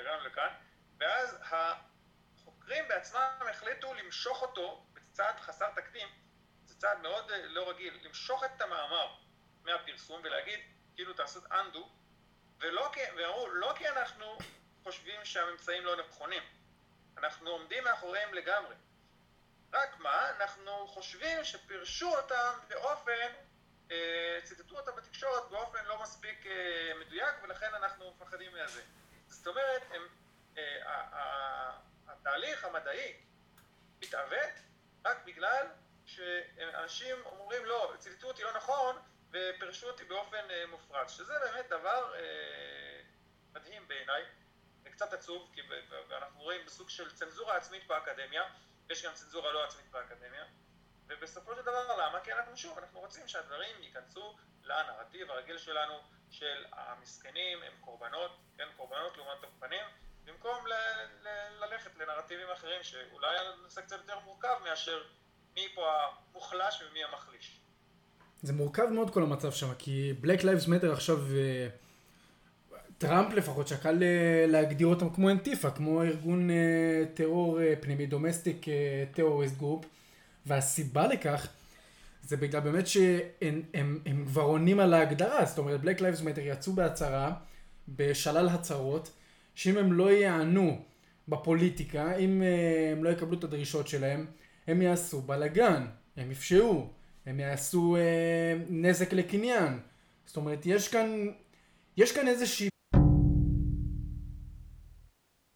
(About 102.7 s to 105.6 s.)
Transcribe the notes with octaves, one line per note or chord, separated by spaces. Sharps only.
D#1 B1 D3